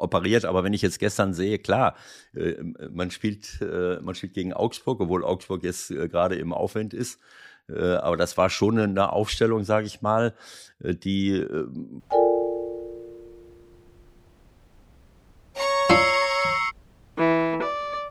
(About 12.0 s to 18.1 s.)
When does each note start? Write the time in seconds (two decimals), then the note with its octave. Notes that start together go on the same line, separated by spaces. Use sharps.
12.10 F4 A4 A#4 D5 G5 G#5
15.56 C#5 A#5 C#6
15.90 D4 F4 E6 C7 C#7
17.18 E3
17.63 D5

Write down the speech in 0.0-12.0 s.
operiert, aber wenn ich jetzt gestern sehe, klar, äh, man spielt äh, man spielt gegen Augsburg, obwohl Augsburg jetzt äh, gerade im Aufwind ist. Äh, aber das war schon eine Aufstellung, sage ich mal, äh, die äh,